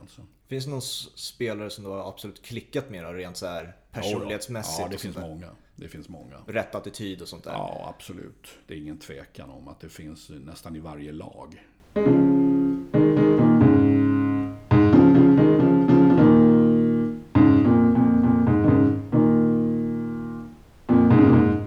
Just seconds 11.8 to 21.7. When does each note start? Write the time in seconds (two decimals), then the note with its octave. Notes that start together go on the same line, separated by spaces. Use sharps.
11.96 G#3
12.06 C#3 F3
12.94 D#3 G#3
13.16 D#3 G#3
13.38 A#2 D#3
13.61 G#2 C#3
14.71 G#2
14.93 C#3 F3
15.15 C#3 F3
15.37 D#3 G#3
15.59 C#3 F3
15.88 C#3 F3
16.10 F3
16.17 A#2 D#3
17.35 G#2 C#3
17.65 F2 A#2
17.95 F2 A#2
18.24 F2 A#2
18.47 G#2
18.64 D#3
18.68 G#2 C#3
19.12 A#2 D#3
20.89 F2 A#2
21.11 G#2
21.18 C#3
21.26 A#2
21.33 G#2